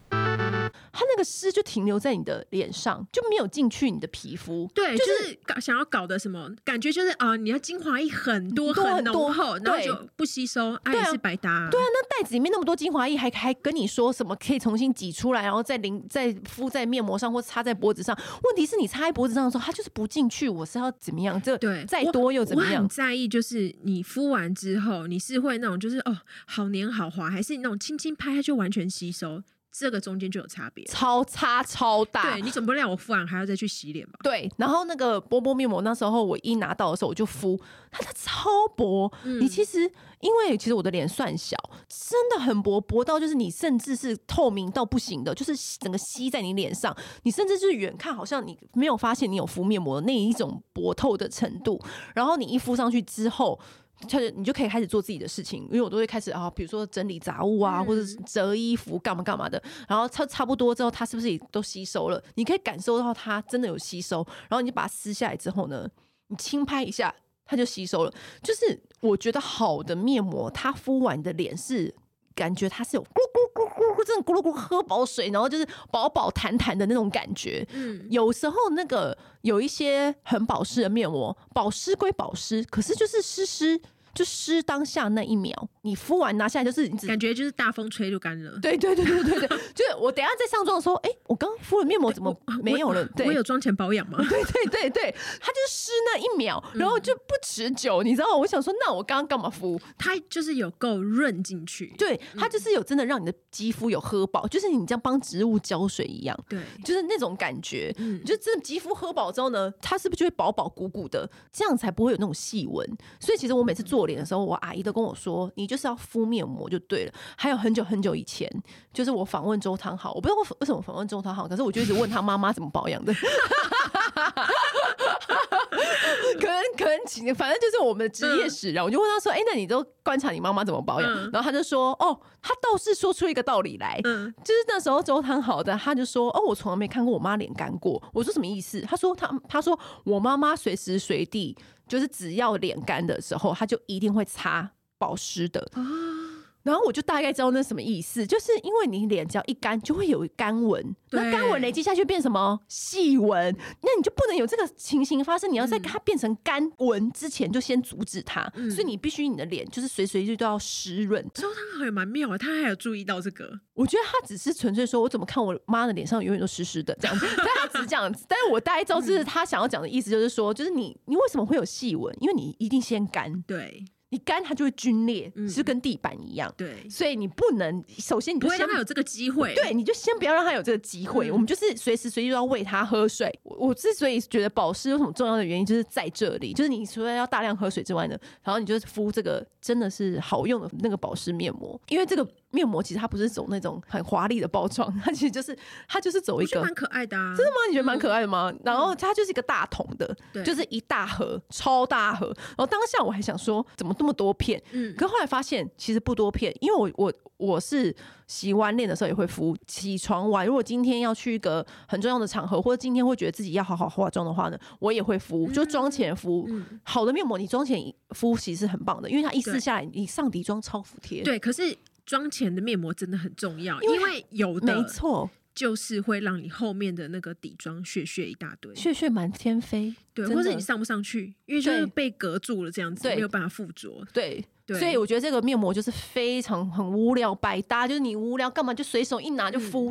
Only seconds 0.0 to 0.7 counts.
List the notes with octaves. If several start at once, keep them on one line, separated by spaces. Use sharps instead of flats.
A2 E4 G4
F#4 A4
G3 F#4 A4
F#4 A4